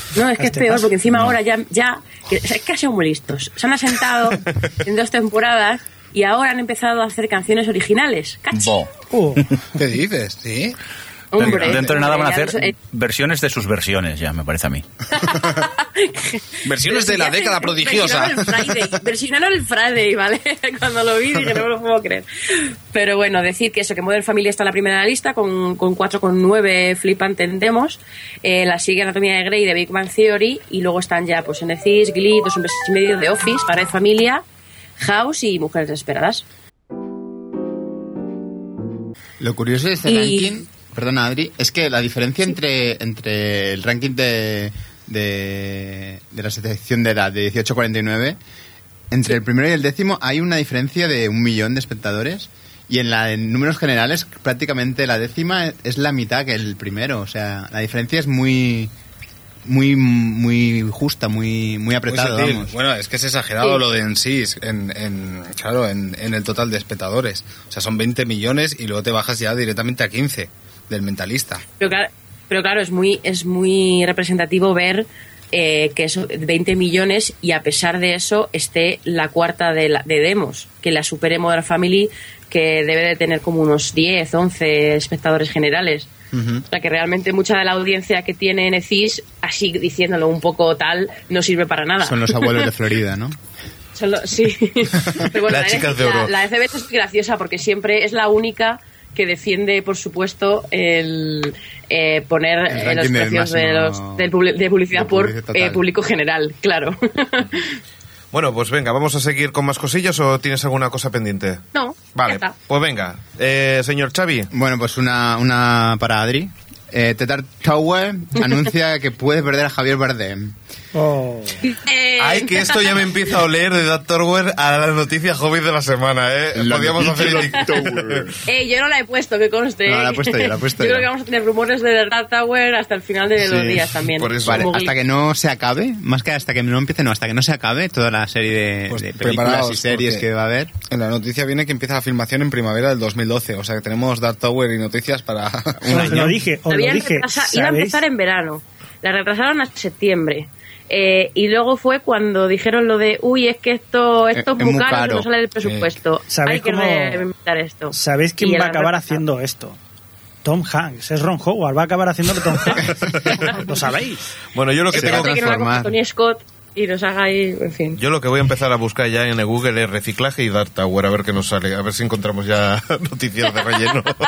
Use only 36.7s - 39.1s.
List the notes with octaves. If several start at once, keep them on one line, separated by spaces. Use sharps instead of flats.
G3 B3 E4 G4 B4
F3 G#3 C4 D#4 F#4
F#3 A#3 D4 G4
A2 F3 A#3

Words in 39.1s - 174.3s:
Lo curioso de este Y- ranking, perdona Adri, es que la diferencia entre, entre el ranking de, de, de la sección de la de 1849, entre el primero y el décimo hay una diferencia de un millón de espectadores y en la en números generales prácticamente la décima es la mitad que el primero, o sea, la diferencia es muy muy muy justa, muy muy apretada, vamos. Bueno, es que es exagerado Sí. lo de en sí, en, en, claro, en, en el total de espectadores. O sea, son 20 millones y luego te bajas ya directamente a 15 del mentalista. Pero claro, pero claro es muy es muy representativo ver eh, que es 20 millones y a pesar de eso esté la cuarta de, la- de demos, que la supere Modern Family, que debe de tener como unos 10, 11 espectadores generales. Ujú. O sea que realmente mucha de la audiencia que tiene NCIS, así diciéndolo un poco tal, no sirve para nada. Son los abuelos de Florida, ¿no? Solo- sí. Pero bueno, Las la, chicas de la- oro. la CBS es graciosa porque siempre es la única que defiende, por supuesto, el eh, poner El eh, los del precios de, los, de publicidad de por publicidad total. eh, público general, claro. Bueno, pues venga, ¿vamos a seguir con más cosillas o tienes alguna cosa pendiente? no, ya Vale, está. pues venga. Eh, señor Xavi, Bueno, pues una, una para Adri. Eh, Tetar Tower anuncia que puede perder a Javier Bardem. Oh. Eh, Ay, que esto ya me empieza a oler de Doctor Ware a la noticia hobby de la semana, ¿eh? La hacer... Doctor eh, yo no la he puesto, que conste. No, la he puesto yo, la he puesto yo yo. creo que vamos a tener rumores de Tower hasta el final de los días también. por eso. Vale, Como hasta que no se acabe, más que hasta que no empiece, no, hasta que no se acabe toda la serie de, Pues de películas y series que va a haber. En la noticia viene que empieza la filmación en primavera del 2012, o sea que tenemos Dark Tower y noticias para un Os lo año. dije, os lo dije. retrasa- iba a empezar en verano. La retrasaron hasta septiembre. Eh, y luego fue cuando dijeron lo de, uy, es que esto, esto Eh, es es muy muy caro, caro. no sale del presupuesto. ¿Sabéis Hay que reinventar esto. ¿Sabéis quién Y va a acabar haciendo esto? Tom Hanks, es Ron Howard, va a acabar haciéndolo Tom Hanks. ¿Lo sabéis? Bueno, yo lo que tengo... Espérate que. Tony Scott y nos haga ahí, en fin. Yo lo que voy a empezar a buscar ya en el Google es reciclaje y Dark Tower, a ver qué nos sale, a ver si encontramos ya noticias de relleno.